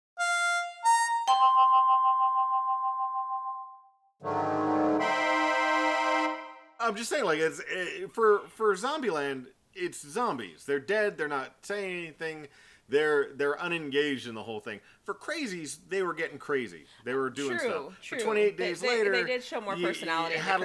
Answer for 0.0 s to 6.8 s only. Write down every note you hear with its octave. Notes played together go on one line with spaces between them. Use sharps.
F5
A#5
G5 C6
G#2 D3 D#3 F#3 A3
D#4 C5 E5 G5 B5 C6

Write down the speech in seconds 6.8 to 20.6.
I'm just saying, like it's eh, for for Zombieland. It's zombies. They're dead. They're not saying anything. They're they're unengaged in the whole thing. For crazies, they were getting crazy. They were doing True, stuff. true. For 28 They- days they- later, they did show more personality You the had a